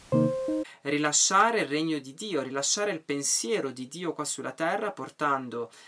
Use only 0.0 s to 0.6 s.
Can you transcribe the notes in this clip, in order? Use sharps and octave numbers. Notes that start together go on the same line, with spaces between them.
C3 D#3 A#3 D#4 C5
D#4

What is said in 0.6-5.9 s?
rilasciare il regno di Dio, rilasciare il pensiero di Dio qua sulla terra, portando